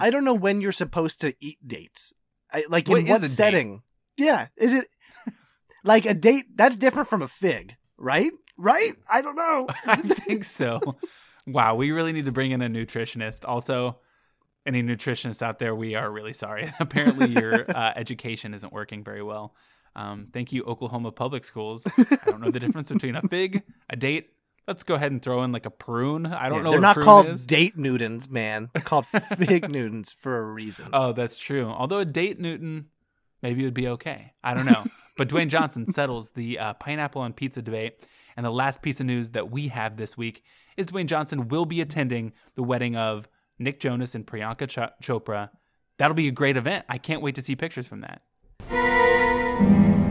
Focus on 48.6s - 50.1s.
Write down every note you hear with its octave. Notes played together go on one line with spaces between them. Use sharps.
B3 F4 A#4 B4
E2 G#2 G3 G#3